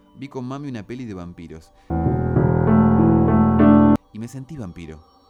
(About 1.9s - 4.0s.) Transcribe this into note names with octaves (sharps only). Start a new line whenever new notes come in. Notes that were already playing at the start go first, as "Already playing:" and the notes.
Already playing: E2 E3 A3 C4
E1
E1
A3
E3
A3
A3 D4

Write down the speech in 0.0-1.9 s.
vi con mami una peli de vampiros